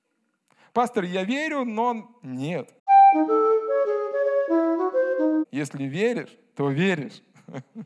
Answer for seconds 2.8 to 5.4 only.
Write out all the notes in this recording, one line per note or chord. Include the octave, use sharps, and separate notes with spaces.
G5
D#4
A4
C#5
G#4
C#5
C#5
E4
F#4
C5
D#4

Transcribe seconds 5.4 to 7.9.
Если веришь, то веришь.